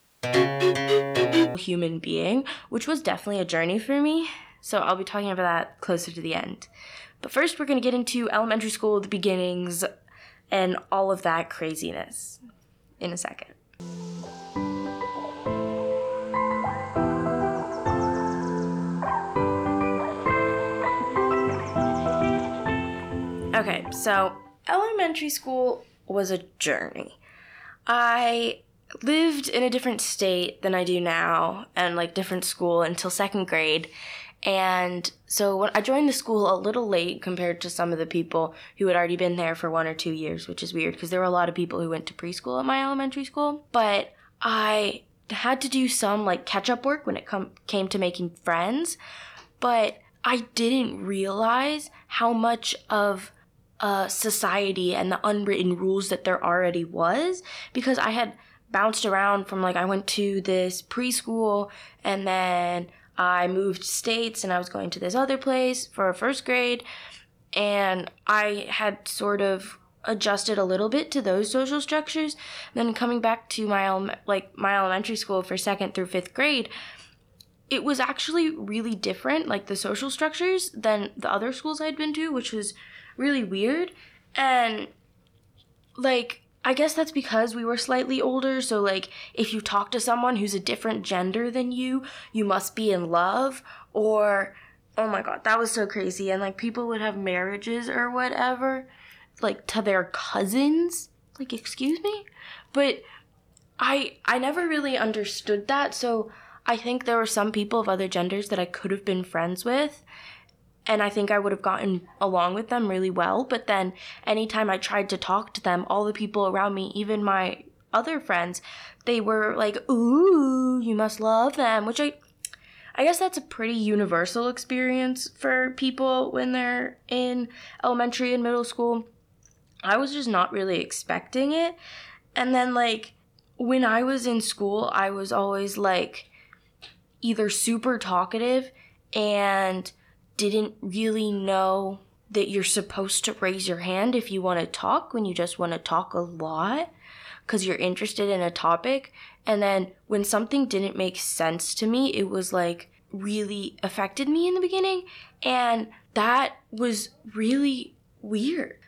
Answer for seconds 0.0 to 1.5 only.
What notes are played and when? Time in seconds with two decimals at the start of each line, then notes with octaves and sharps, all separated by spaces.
0.23 B2
0.33 C#3 F#4
0.61 F#4
0.75 C#3
0.88 G#4
1.15 B2 F#4
1.32 E4